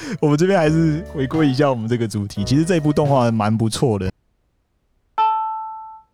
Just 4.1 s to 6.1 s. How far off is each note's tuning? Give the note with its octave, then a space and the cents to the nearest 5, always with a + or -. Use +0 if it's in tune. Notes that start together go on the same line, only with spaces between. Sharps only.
A5 +0 E6 +10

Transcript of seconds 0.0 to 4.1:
我们这边还是回归一下我们这个主题。其实这部动画蛮不错的。